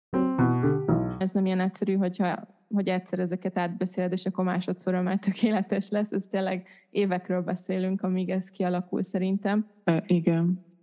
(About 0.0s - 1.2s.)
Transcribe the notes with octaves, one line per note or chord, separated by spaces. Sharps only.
F#3 C4
B2 E3
D3 G4
B1 E3